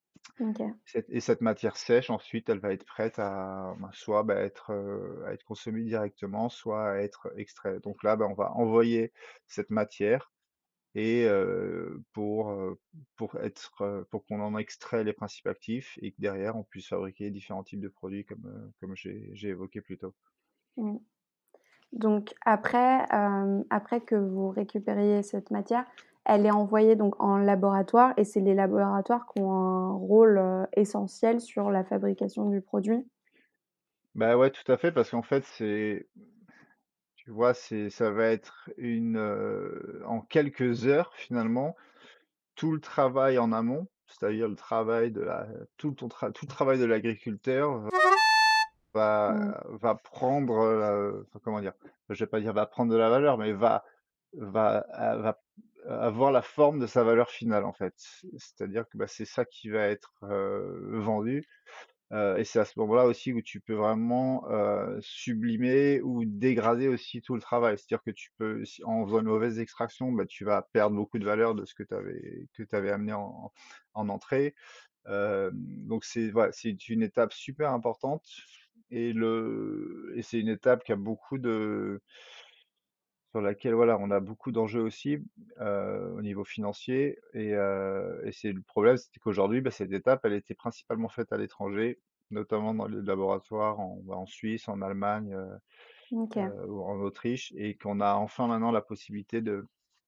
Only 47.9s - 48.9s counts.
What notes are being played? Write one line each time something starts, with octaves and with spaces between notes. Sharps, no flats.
F#4
D#5
F#4
G4
A5